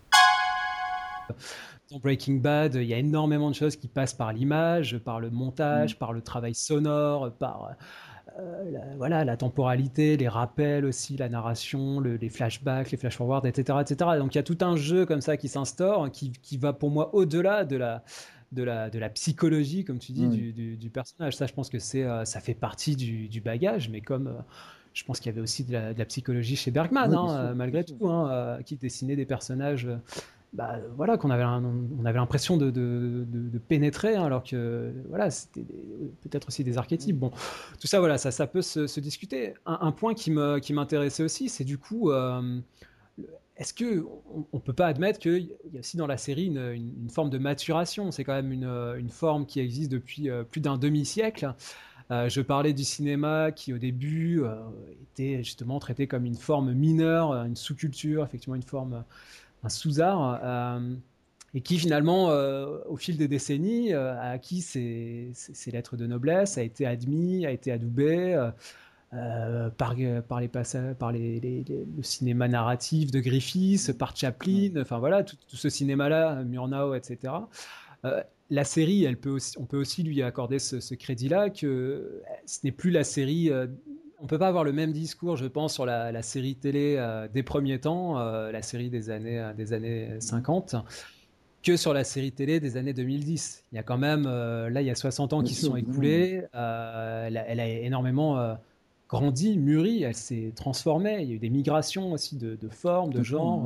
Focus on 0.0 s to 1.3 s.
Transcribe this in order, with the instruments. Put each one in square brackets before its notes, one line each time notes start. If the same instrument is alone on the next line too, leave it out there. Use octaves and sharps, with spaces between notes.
[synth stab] F#5 G#5 C6 C#6 F#6 G#6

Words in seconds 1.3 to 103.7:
Mm. Dans Breaking Bad, il y a énormément de choses qui passent par l'image, par le montage, mm. par le travail sonore, par euh, la, voilà, la temporalité, les rappels aussi, la narration, les flashbacks, les flash-forwards, etc., etc. Donc il y a tout un jeu comme ça qui s'instaure, qui, qui va pour moi au-delà de la de la, de la psychologie, comme tu dis, du, du, personnage. Ça, je pense que c'est, euh, ça fait partie du, du bagage, mais comme euh, je pense qu'il y avait aussi de la, de la psychologie chez Bergman, hein, euh, malgré tout, hein, qui dessinait des personnages. Bah, voilà qu'on avait on avait l'impression de, de, de, pénétrer hein, alors que voilà c'était peut-être aussi des archétypes bon tout ça voilà ça ça peut se, se discuter un, un, point qui me qui m'intéressait aussi c'est du coup est-ce que on, peut pas admettre qu'il y a aussi dans la série une, forme de maturation? C'est quand même une, forme qui existe depuis euh, plus d'un demi-siècle. Euh, je parlais du cinéma qui au début euh, était justement traité comme une forme mineure, une sous-culture, effectivement une forme, un sous-art, et qui finalement, au fil des décennies, a acquis ses, ses, lettres de noblesse, a été admis, a été adoubé. Euh, par, par, les passages, par les, le cinéma narratif de Griffiths, par Chaplin, enfin voilà, tout, ce cinéma-là, Murnau, etc. Euh, la série, elle peut aussi, on peut aussi lui accorder ce, crédit-là, que ce n'est plus la série. Euh, on peut pas avoir le même discours, je pense, sur la, série télé des premiers temps, la série des années, des années 50 que sur la série télé des années 2010. Il y a quand même, là, il y a 60 ans qui se sont écoulés. elle, a, elle, a, énormément grandi, mûri, elle s'est transformée. Il y a eu des migrations aussi de, formes, de genres.